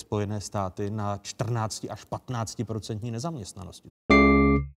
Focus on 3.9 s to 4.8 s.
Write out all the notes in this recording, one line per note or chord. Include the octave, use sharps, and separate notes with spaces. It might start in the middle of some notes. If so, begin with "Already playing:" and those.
C#2 C#3 D6 C7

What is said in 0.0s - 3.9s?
Spojené státy na 14 až 15% nezaměstnanosti.